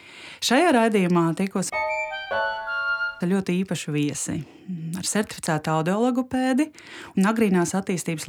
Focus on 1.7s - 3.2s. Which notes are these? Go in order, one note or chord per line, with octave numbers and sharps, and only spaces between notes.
D#5 A5 C#7
D7
G5
C#5 E5 A5 F#6
F6